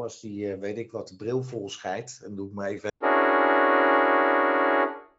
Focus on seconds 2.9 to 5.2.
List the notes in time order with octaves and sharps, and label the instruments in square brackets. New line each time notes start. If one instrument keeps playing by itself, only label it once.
[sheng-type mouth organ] C#4 D4 E4 F#4 G#4 A#4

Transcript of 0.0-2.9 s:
Als die, eh, weet ik wat, de bril vol scheidt, en doe ik maar even